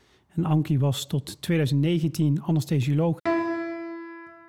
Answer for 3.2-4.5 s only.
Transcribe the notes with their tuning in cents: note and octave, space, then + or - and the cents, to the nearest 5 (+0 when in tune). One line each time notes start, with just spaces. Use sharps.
E4 +25